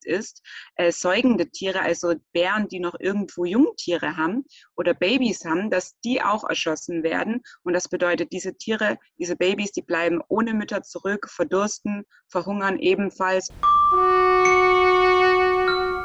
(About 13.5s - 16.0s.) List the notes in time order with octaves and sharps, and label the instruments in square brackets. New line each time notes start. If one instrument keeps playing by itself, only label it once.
[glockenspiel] D6
[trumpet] F#4
[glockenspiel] C#7
F6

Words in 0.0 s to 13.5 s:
ist, äh, säugende Tiere, also Bären, die noch irgendwo Jungtiere haben oder Babys haben, dass die auch erschossen werden. Und das bedeutet, diese Tiere, diese Babys, die bleiben ohne Mütter zurück, verdursten, verhungern ebenfalls